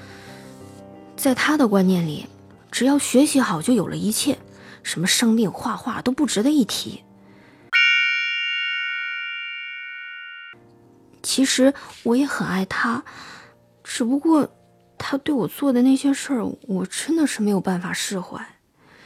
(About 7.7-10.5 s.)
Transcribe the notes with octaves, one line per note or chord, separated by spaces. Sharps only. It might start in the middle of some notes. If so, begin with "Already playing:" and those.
F6 F#6 A#6 C#7 D7 F7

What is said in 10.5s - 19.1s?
其实我也很爱他，只不过他对我做的那些事儿，我真的是没有办法释怀。